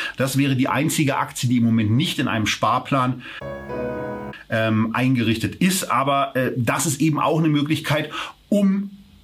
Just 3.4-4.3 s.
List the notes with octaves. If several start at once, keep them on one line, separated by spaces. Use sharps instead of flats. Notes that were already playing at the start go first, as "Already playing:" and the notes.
C#2 C#5
B2 G#3 D#4 B4
C#2